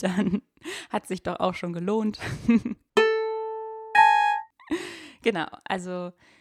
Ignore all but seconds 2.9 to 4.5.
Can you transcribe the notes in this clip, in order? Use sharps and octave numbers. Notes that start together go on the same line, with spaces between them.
A4
G#5 A5 A#6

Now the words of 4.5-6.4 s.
genau, also